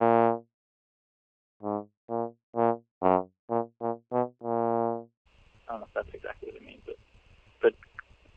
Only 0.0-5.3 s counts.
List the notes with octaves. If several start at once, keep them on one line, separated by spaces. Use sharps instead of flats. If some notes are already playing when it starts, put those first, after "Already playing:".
Already playing: A#2
G#2
A#2
A#2
F#2
A#2
A#2
B2
A#2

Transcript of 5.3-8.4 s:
I don't know if that's exactly what I mean, but